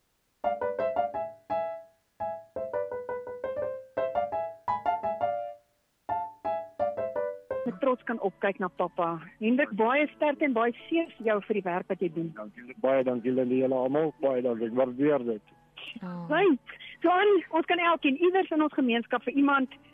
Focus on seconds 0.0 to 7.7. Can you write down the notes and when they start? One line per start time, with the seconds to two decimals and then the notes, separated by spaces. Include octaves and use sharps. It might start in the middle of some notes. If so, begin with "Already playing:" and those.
0.44 D5 F5
0.61 B4 D5
0.79 C5 E5
0.96 D5 F5
1.14 E5 G#5
1.50 E5 G#5
2.20 E5 G#5
2.56 C5 E5
2.73 B4 D5
2.91 B4
3.09 B4
3.27 B4
3.44 C5
3.56 D5
3.62 C5
3.97 C5 E5
4.15 D5 F5
4.32 E5 G#5
4.68 G#5 B5
4.86 F5 A5
5.03 E5 G#5
5.21 D5 F5
6.09 F5 A5
6.45 E5 G#5
6.79 D5 F5
6.97 C5 E5
7.16 B4 D5
7.51 C5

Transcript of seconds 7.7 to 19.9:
met trots kan opkyk na pappa. Hendrik, baie sterk en baie seën vir jou vir die werk wat jy doen. Dankie baie, dankie julle almal. Baie dankie. Ek waardeer dit. Oh. Right. So, ons kan elkeen iewers in ons gemeenskap vir iemand